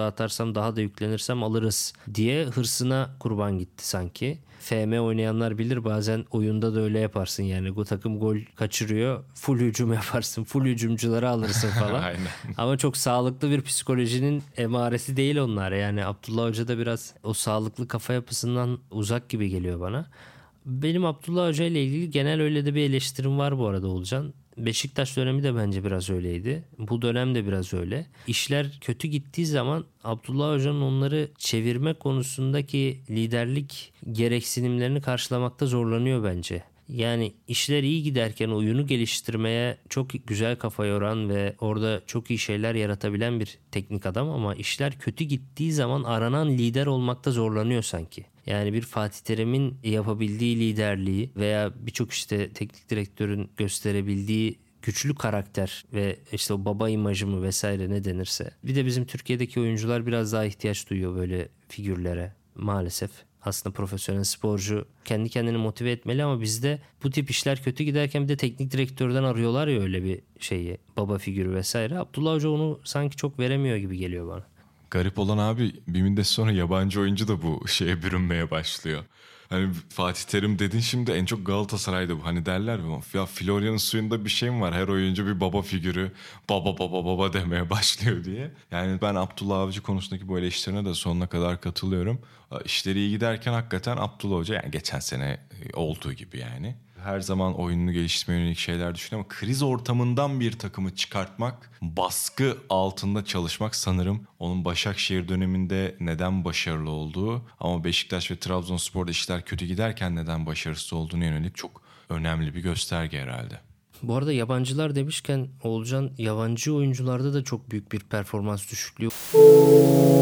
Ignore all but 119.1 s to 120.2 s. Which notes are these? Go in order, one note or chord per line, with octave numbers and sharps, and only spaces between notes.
C#3 E3 A4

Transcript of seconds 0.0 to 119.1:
daha atarsam daha da yüklenirsem alırız diye hırsına kurban gitti sanki. FM oynayanlar bilir bazen oyunda da öyle yaparsın yani. Bu takım gol kaçırıyor. Full hücum yaparsın. Full hücumcuları alırsın falan. Aynen. Ama çok sağlıklı bir psikolojinin emaresi değil onlar. Yani Abdullah Hoca da biraz o sağlıklı kafa yapısından uzak gibi geliyor bana. Benim Abdullah Hoca ile ilgili genel öyle de bir eleştirim var bu arada Olcan. Beşiktaş dönemi de bence biraz öyleydi. Bu dönem de biraz öyle. İşler kötü gittiği zaman Abdullah Hoca'nın onları çevirme konusundaki liderlik gereksinimlerini karşılamakta zorlanıyor bence. Yani işler iyi giderken oyunu geliştirmeye çok güzel kafa yoran ve orada çok iyi şeyler yaratabilen bir teknik adam ama işler kötü gittiği zaman aranan lider olmakta zorlanıyor sanki. Yani bir Fatih Terim'in yapabildiği liderliği veya birçok işte teknik direktörün gösterebildiği güçlü karakter ve işte o baba imajı mı vesaire ne denirse. Bir de bizim Türkiye'deki oyuncular biraz daha ihtiyaç duyuyor böyle figürlere maalesef. Aslında profesyonel sporcu kendi kendini motive etmeli ama bizde bu tip işler kötü giderken bir de teknik direktörden arıyorlar ya öyle bir şeyi baba figürü vesaire. Abdullah Hoca onu sanki çok veremiyor gibi geliyor bana. Garip olan abi bir müddet sonra yabancı oyuncu da bu şeye bürünmeye başlıyor. Hani Fatih Terim dedin şimdi en çok Galatasaray'da bu. Hani derler mi? Ya Florya'nın suyunda bir şey mi var? Her oyuncu bir baba figürü baba baba baba demeye başlıyor diye. Yani ben Abdullah Avcı konusundaki bu eleştirine de sonuna kadar katılıyorum. İşleri iyi giderken hakikaten Abdullah Hoca yani geçen sene olduğu gibi yani her zaman oyununu geliştirmeye yönelik şeyler düşünüyor ama kriz ortamından bir takımı çıkartmak, baskı altında çalışmak sanırım onun Başakşehir döneminde neden başarılı olduğu ama Beşiktaş ve Trabzonspor'da işler kötü giderken neden başarısız olduğunu yönelik çok önemli bir gösterge herhalde. Bu arada yabancılar demişken Olcan yabancı oyuncularda da çok büyük bir performans düşüklüğü